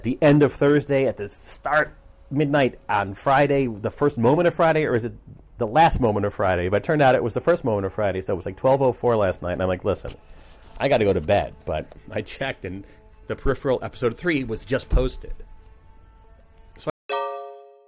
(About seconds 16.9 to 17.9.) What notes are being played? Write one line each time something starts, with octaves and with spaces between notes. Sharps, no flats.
G#4 C#5 F5 A#5 D6